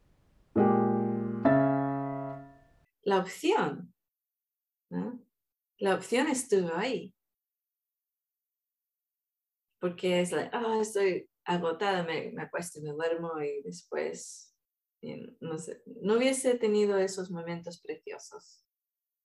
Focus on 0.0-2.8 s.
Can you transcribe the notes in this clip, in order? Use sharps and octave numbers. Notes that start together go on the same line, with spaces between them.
A#2 G#3 G4
C#3 C#4 E5 A6